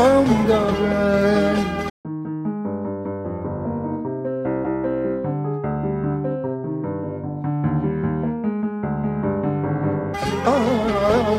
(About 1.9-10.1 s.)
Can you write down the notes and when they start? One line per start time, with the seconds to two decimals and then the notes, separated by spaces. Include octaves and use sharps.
2.05 D#3
2.25 D#3
2.45 G#3
2.65 G2
2.85 G2
3.05 G2
3.25 F2
3.45 G1
3.65 A#3
3.84 D#4
4.05 C3
4.25 C4
4.45 C2
4.65 C2
4.84 C4
5.04 G3
5.24 D3
5.44 G#4
5.64 D2
5.83 G3
6.04 D3
6.24 C4
6.44 C3
6.64 D#3
6.84 G2
7.03 G1
7.23 D3
7.44 D3
7.64 D#2
7.84 G3
8.03 D#2
8.23 A#3
8.44 G#3
8.63 G#3
8.83 D2
9.03 G#3
9.23 G2
9.43 D3
9.64 G#1
9.83 G2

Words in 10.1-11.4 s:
ah,